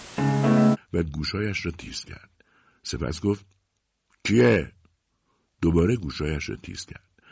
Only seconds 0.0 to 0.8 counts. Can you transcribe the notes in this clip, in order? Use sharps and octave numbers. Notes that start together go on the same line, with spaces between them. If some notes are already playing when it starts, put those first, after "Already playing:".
G#2 C#3
A2 G#3 B3 E4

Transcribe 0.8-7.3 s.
و گوشایش را تیز کرد. سپس گفت کیه؟ دوباره گوشایش را تیز کرد.